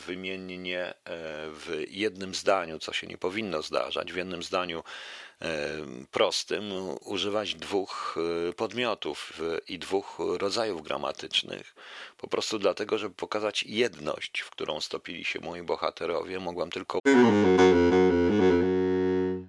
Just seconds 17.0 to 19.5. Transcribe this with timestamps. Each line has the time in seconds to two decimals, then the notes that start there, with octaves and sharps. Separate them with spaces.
17.06 C#3
17.15 B2
17.23 A#2
17.29 G#2
17.43 F#2
17.57 F#2
17.72 F2
17.91 F#2
18.10 F2
18.29 G#2
18.39 F#2
18.50 F2
18.62 F#2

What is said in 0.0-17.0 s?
wymiennie e, w jednym zdaniu, co się nie powinno zdarzać, w jednym zdaniu prostym używać dwóch e, podmiotów i dwóch rodzajów gramatycznych, po prostu dlatego, żeby pokazać jedność, w którą stopili się moi bohaterowie. Mogłem tylko